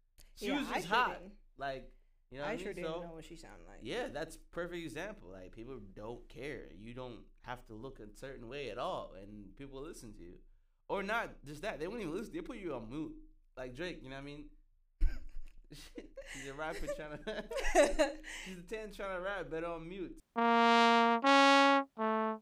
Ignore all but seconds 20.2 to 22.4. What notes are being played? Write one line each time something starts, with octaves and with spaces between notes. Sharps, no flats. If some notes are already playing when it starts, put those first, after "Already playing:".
A#3
C#4
A3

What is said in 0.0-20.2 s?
She Yeah, was just hot. didn't. Like you know, what I I mean? sure didn't So, know what she sounded like. Yeah, that's perfect example. Like people don't care. You don't have to look a certain way at all, and people listen to you, or not just that. They won't even listen. They put you on mute, like Drake. You know what I mean? He's a rapper trying to. He's a ten trying to rap, but on mute.